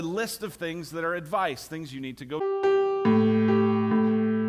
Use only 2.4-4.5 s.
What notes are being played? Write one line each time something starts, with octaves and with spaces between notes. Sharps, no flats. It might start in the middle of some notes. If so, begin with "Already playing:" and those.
Already playing: G4
G4
A2
G4
A2